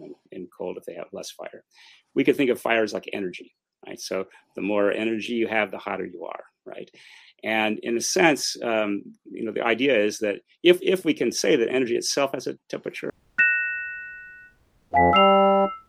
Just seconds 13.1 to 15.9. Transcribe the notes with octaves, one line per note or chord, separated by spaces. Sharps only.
F#6 A#6 E7
F2 F5 G#5 B6
G3 E6 C7 F7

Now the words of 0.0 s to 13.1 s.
and, and cold if they have less fire. We could think of fire as like energy, right? So the more energy you have, the hotter you are, right? And in a sense, um, you know, the idea is that if, if we can say that energy itself has a temperature